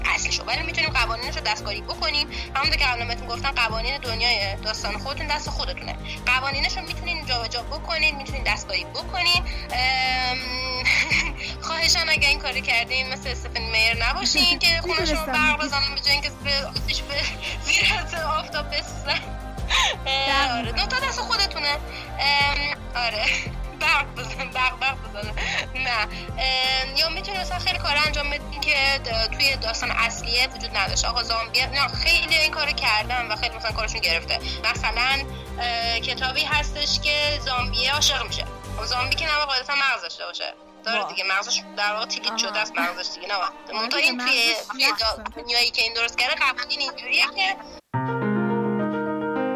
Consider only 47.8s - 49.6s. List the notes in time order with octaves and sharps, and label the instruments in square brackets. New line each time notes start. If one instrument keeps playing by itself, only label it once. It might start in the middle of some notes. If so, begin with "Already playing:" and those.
[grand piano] C3
A#4
G#3
F4
A#4
G#3
D#4
A#4
D#4
A#4
C4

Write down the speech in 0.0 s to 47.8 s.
اصلشو ولی می‌تونیم قوانینش رو دستکاری بکنیم. همونطور که قبلا بهتون گفتم قوانین دنیای داستان خودتون دست خودتونه. قوانینش رو می‌تونین جابجا بکنین می‌تونین دستکاری بکنین. ام، خواهشان اگه این کاری کردین مثل استفن میر نباشین که خونش رو برق بزنن به جای اینکه زیر آفتاب بسوزن. آره نوتا دست خودتونه آره برق بزن برق برق بزنه نه یا می‌تونی مثلا خیلی کار انجام بدی که توی داستان اصلیه وجود نداشته آقا زامبی نه خیلی این کارو کردن و خیلی مثلا کارشون گرفته مثلا کتابی هستش که زامبی عاشق میشه زامبی که نباید قاعدتا مغز داشته باشه داره دیگه مغزش در واقع تیلیت شده است مغزش دیگه نه منتها این توی دنیایی که این درست کرده قوانین اینجوریه که